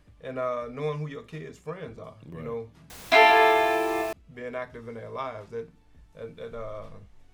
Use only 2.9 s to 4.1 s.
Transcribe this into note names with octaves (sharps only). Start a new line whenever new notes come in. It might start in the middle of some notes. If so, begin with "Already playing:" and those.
E4 F4 G4 A4